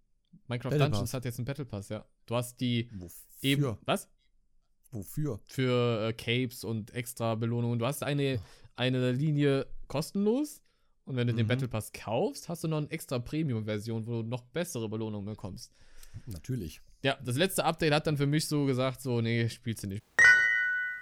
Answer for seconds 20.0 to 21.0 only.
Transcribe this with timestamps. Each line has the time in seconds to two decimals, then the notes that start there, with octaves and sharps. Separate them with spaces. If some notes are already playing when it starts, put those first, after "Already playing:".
20.19 A#6
20.22 B6
20.24 F#6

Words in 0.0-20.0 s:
Minecraft Battle Dungeons Pass? hat jetzt einen Battle Pass, ja. Du hast die Wofür? eben. Was? Wofür? Für äh, Capes und extra Belohnungen. Du hast eine, eine Linie kostenlos. Und wenn du den Mhm. Battle Pass kaufst, hast du noch eine extra Premium-Version, wo du noch bessere Belohnungen bekommst. Natürlich. Ja, das letzte Update hat dann für mich so gesagt, so, nee, spielst du nicht